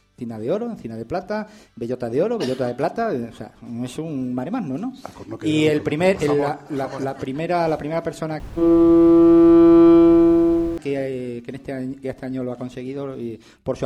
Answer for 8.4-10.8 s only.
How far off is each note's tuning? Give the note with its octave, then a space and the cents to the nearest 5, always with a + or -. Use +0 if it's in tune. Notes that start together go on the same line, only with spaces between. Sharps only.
E3 +30